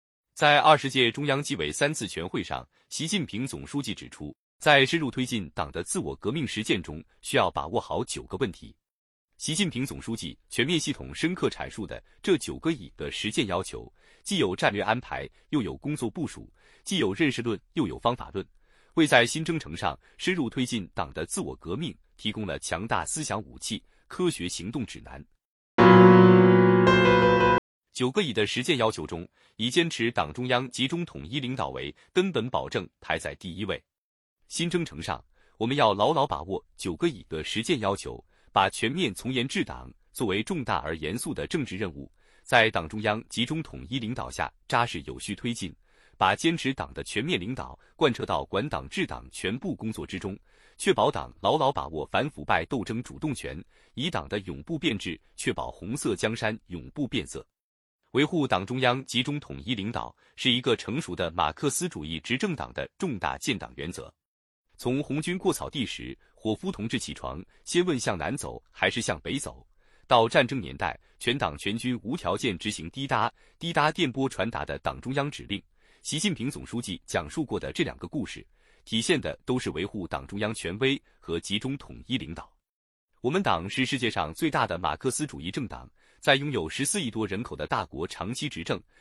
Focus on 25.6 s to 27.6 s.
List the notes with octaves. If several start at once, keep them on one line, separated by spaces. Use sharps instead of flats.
A#2 F#3 B3 B4
C5
B4
B4
B4